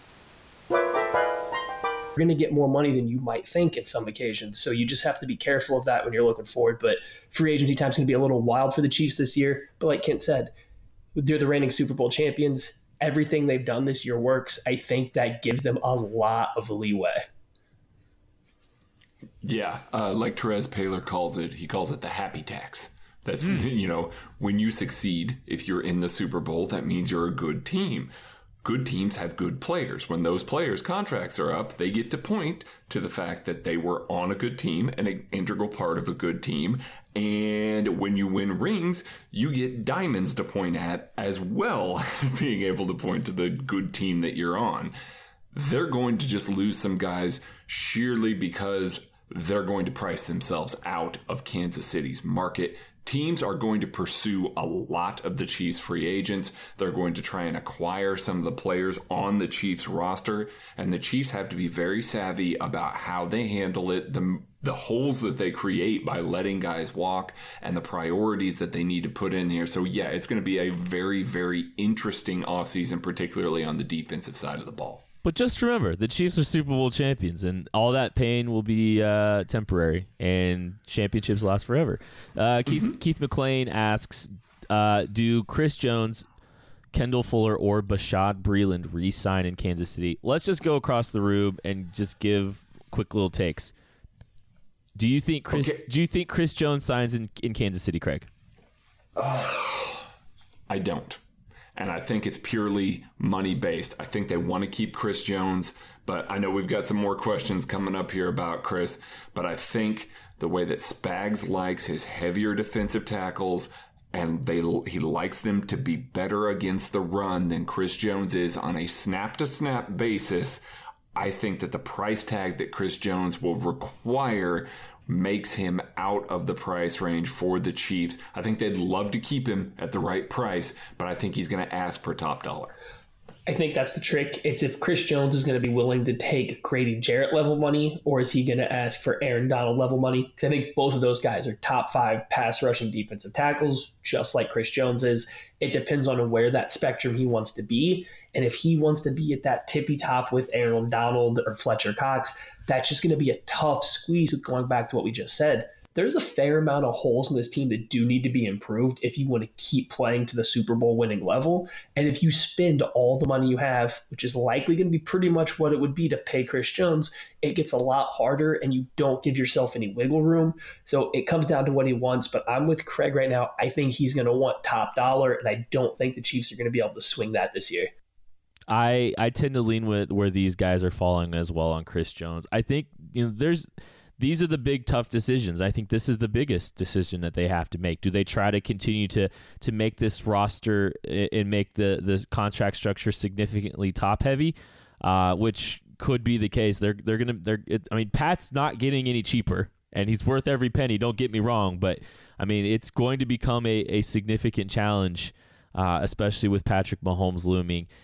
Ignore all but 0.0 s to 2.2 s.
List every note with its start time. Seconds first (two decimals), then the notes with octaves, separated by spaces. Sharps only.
0.70 F4 A#4 B4 C#5 E5 D6
0.94 A4 E5 G5 A#5 D6
1.14 B4 D5 D#5 F5 G#5 B5
1.52 A#5 C6
1.69 G5
1.84 A#4 G5 B5 D6